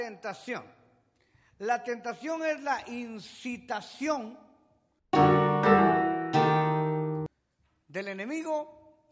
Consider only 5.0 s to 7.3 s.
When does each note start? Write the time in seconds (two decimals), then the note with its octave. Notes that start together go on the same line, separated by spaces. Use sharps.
5.13 D3 G3 F#4 A#4
5.63 G3 F#4 A4
5.78 E3
6.33 D#3 G4 A4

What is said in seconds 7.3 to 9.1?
del enemigo